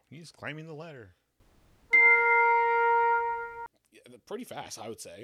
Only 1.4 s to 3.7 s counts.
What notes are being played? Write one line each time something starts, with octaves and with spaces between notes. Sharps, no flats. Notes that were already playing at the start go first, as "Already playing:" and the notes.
A#4 C7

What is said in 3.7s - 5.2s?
Yeah, pretty fast, I would say.